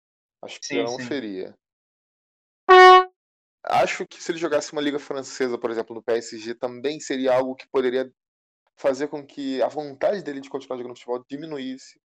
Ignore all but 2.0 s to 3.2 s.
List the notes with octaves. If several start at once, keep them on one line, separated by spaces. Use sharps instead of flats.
F#4